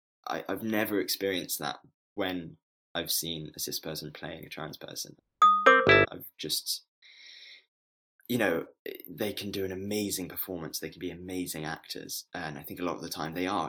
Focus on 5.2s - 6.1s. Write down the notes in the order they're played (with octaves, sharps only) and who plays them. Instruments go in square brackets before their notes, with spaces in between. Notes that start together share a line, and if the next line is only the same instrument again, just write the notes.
[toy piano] D#6
[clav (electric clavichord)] C4 [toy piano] A#4 C5 D6
[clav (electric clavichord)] G1 E4 A5